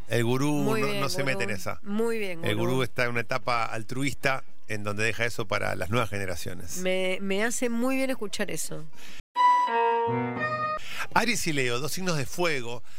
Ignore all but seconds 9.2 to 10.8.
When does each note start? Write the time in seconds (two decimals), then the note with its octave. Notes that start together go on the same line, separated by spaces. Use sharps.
9.35 B5
9.69 A#3
10.07 B2
10.41 D#5